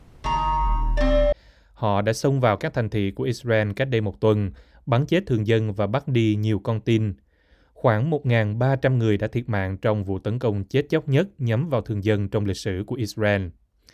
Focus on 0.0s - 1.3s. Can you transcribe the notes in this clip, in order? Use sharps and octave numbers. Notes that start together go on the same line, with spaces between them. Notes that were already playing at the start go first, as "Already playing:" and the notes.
F#1 D#3 A#5
D#1
C4 D5